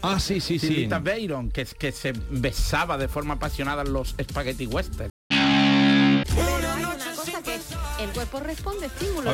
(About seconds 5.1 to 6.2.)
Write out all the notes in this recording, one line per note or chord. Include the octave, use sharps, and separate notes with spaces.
C#2